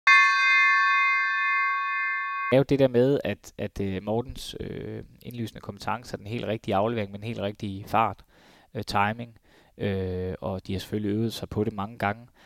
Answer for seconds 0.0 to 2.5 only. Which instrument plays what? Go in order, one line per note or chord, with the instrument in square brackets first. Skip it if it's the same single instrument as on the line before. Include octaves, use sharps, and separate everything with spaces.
[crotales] C#6 G6 A6 C7 D#7